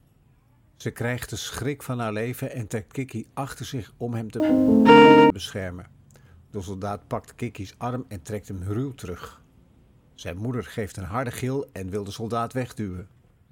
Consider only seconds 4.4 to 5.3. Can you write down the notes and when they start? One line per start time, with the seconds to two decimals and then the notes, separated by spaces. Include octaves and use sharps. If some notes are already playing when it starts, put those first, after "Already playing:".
Already playing: D#4
4.49 C4
4.68 A3
4.86 D3 A#4
5.05 D#4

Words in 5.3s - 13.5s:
beschermen. De soldaat pakt Kiki's arm en trekt hem ruw terug. Zijn moeder geeft een harde gil en wil de soldaat wegduwen.